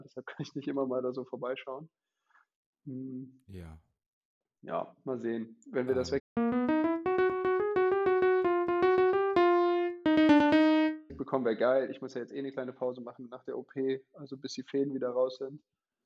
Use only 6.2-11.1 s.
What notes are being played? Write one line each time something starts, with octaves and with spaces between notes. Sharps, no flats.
A#3
B3
D#4
E4
F#4
F#4
F#4
F#4
G#4
F#4
G4
F#4
F#4
F4
F4
F#4
F#4
G4
F4
D#4
D#4
D4
D4
D#4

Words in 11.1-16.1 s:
wegbekommen, wäre geil. Ich muss ja jetzt eh eine kleine Pause machen nach der OP, also bis die Fäden wieder raus sind.